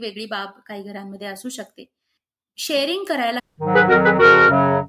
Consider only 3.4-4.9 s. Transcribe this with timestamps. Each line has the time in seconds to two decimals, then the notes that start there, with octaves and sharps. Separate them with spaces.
3.60 G#2 D#3 F#3
3.74 G#4 B4
3.89 F2 D#3 F#3 F#4 A#4
4.04 G#4 B4
4.18 F2 C#3 F3 F#4 A#4
4.48 F#2 C#3 F#3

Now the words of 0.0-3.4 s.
वेगळी बाब काही घरांमध्ये असू शकते. शेअरिंग करायला